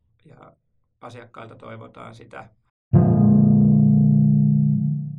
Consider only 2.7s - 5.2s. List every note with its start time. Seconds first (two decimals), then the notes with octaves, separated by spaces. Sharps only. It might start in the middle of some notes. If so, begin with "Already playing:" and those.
2.93 A#2 D3 F3 G#3